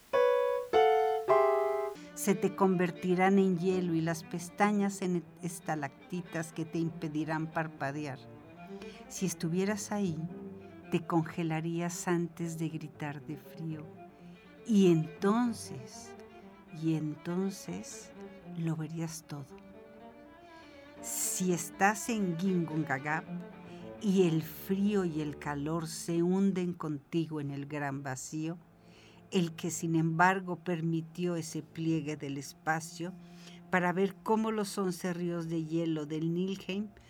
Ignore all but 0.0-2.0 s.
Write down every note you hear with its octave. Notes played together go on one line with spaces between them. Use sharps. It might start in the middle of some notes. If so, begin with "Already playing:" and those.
B4 C#5
A4 F5 F#5
G4 G#4 E5 C6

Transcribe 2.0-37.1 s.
se te convertirán en hielo y las pestañas en estalactitas que te impedirán parpadear. Si estuvieras ahí, te congelarías antes de gritar de frío. Y entonces y entonces lo verías todo. Si estás en Gingungagap y el frío y el calor se hunden contigo en el gran vacío, el que sin embargo permitió ese pliegue del espacio para ver cómo los once ríos de hielo del Nilheim